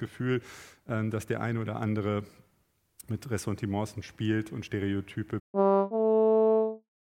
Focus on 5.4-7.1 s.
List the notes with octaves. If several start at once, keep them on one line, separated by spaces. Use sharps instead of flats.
G3
A3